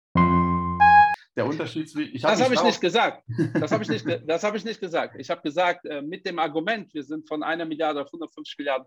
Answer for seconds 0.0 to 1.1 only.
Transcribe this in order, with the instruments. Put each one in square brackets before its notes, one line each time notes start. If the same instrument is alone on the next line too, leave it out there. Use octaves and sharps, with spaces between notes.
[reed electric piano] F2 C6
[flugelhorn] G#5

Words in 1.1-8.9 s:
Der Unterschied hab Das habe ich nicht gesagt. Das habe ich, nicht, hab ich nicht gesagt. Ich habe gesagt, äh, mit dem Argument, wir sind von einer Milliarde auf 150 Milliarden